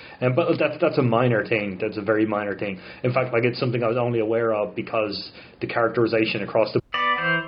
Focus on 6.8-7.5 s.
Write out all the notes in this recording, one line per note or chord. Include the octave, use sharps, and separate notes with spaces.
B3 D5
E3 C5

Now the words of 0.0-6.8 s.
And but that's that's a minor thing. That's a very minor thing. In fact, like it's something I was only aware of because the characterization across the